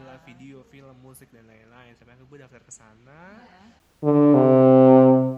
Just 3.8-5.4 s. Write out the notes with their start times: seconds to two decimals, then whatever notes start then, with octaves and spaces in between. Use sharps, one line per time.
4.03 D3
4.34 C3